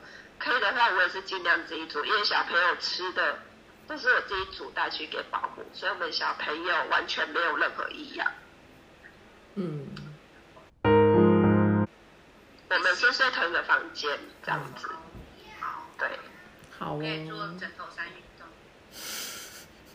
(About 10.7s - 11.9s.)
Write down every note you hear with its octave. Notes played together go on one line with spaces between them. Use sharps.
G#2 A#4
F3 G#3
G#2